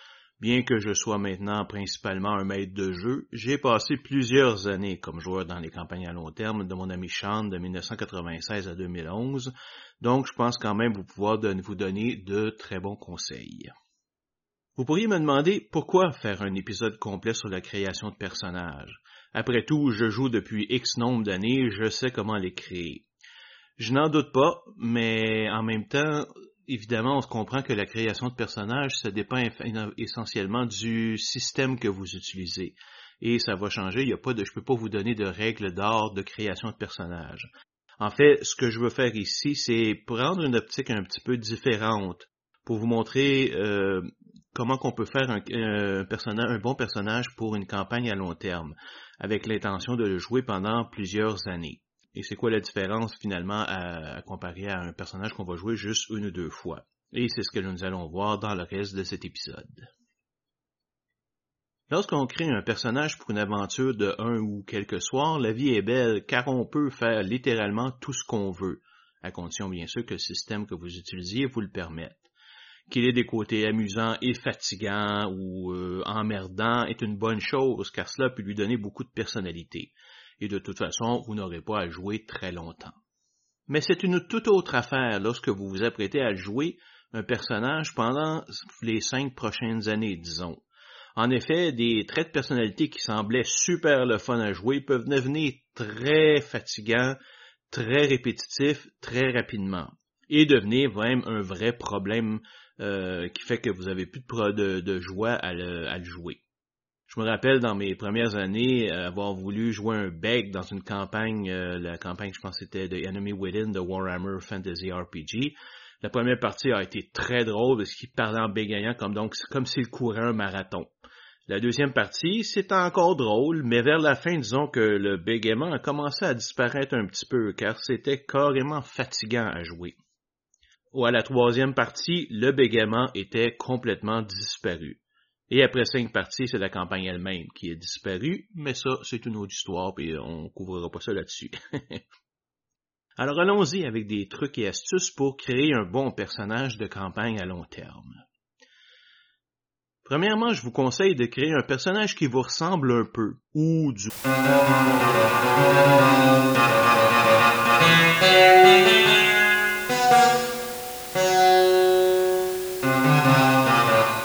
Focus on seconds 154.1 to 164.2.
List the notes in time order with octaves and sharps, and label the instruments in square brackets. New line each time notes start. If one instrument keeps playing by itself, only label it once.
[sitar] C3
C#3
C3
B2
A#2
A2
A#2
B2
C#3
C#3
C#3
C3
A#2
A2
A#2
A2
A#2
A2
A#2
A#2
E3
F#3
G3
A3
G#3
B3
A#3
F#3
C3
D3
C3
A#2
A2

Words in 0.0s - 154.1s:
Bien que je sois maintenant principalement un maître de jeu, j'ai passé plusieurs années comme joueur dans les campagnes à long terme de mon ami Sean de 1996 à 2011, donc je pense quand même vous pouvoir vous donner de très bons conseils. Vous pourriez me demander pourquoi faire un épisode complet sur la création de personnages. Après tout, je joue depuis X nombre d'années, je sais comment les créer. Je n'en doute pas, mais en même temps, évidemment, on se comprend que la création de personnages, ça dépend essentiellement du système que vous utilisez. Et ça va changer, il y a pas de, je peux pas vous donner de règles d'ordre de création de personnages. En fait, ce que je veux faire ici, c'est prendre une optique un petit peu différente pour vous montrer euh, comment qu'on peut faire un bon personnage pour une campagne à long terme avec l'intention de le jouer pendant plusieurs années. Et c'est quoi la différence finalement à, comparer à un personnage qu'on va jouer juste une ou deux fois? Et c'est ce que nous allons voir dans le reste de cet épisode. Lorsqu'on crée un personnage pour une aventure de un ou quelques soirs, la vie est belle car on peut faire littéralement tout ce qu'on veut, à condition bien sûr que le système que vous utilisiez vous le permette qu'il ait des côtés amusants et fatigants ou euh, emmerdants est une bonne chose, car cela peut lui donner beaucoup de personnalité. Et de toute façon, vous n'aurez pas à jouer très longtemps. Mais c'est une toute autre affaire lorsque vous vous apprêtez à jouer un personnage pendant les cinq prochaines années, disons. En effet, des traits de personnalité qui semblaient super le fun à jouer peuvent devenir très fatigants, très répétitifs, très rapidement, et devenir même un vrai problème euh, qui fait que vous avez plus de, de, joie à le, à le, jouer. Je me rappelle dans mes premières années avoir voulu jouer un beg dans une campagne, euh, la campagne je pense c'était The Enemy Within de Warhammer Fantasy RPG. La première partie a été très drôle parce qu'il parlait en bégayant comme donc comme s'il courait un marathon. La deuxième partie, c'était encore drôle, mais vers la fin, disons que le bégaiement a commencé à disparaître un petit peu, car c'était carrément fatigant à jouer ou à la troisième partie, le bégaiement était complètement disparu. Et après cinq parties, c'est la campagne elle-même qui est disparue, mais ça, c'est une autre histoire, et on couvrira pas ça là-dessus. Alors allons-y avec des trucs et astuces pour créer un bon personnage de campagne à long terme. Premièrement, je vous conseille de créer un personnage qui vous ressemble un peu, ou du